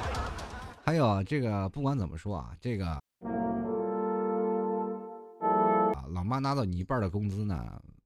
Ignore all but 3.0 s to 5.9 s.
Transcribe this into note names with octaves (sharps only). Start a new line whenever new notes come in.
C2 F#2 A2 F#3 A#3
G3 A#3 F4 A4
F3 G3 A#3 E4 G#4 A4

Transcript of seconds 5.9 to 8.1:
老妈拿到你一半的工资呢，